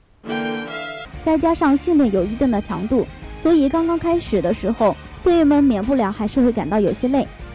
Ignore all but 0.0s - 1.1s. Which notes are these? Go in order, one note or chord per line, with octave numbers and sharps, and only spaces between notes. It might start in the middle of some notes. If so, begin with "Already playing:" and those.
D3 E3 A#3 G5
E5 F5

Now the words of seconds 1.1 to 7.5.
再加上训练有一定的强度，所以刚刚开始的时候，队员们免不了还是会感到有些累。